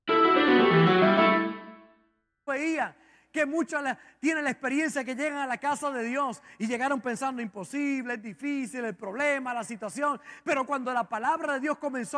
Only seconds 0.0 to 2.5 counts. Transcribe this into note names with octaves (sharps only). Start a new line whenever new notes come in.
E4 A4
E4 F#4
D4 C5
B3 F#4
A3 G4
E3 G4
F#3 F#4
G3 E4
A3 E4